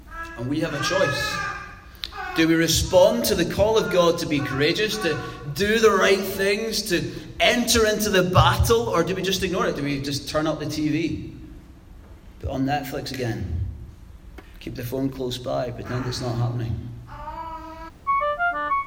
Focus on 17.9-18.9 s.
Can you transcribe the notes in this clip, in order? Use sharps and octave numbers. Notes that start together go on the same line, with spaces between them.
C#6
D5
F5
D4
C#6